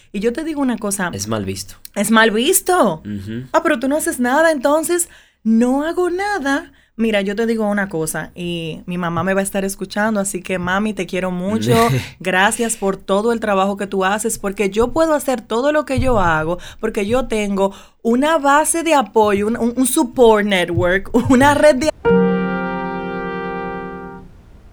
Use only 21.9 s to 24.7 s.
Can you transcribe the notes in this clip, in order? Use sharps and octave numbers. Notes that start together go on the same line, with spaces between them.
D3 F3 F#3 C4 G4 A#4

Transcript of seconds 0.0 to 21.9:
Y yo te digo una cosa. Es mal visto. Es mal visto. Ah, pero tú no haces nada, entonces no hago nada Mira, yo te digo una cosa y mi mamá me va a estar escuchando, así que mami, te quiero mucho. Gracias por todo el trabajo que tú haces, porque yo puedo hacer todo lo que yo hago, porque yo tengo una base de apoyo, un, support network, una red de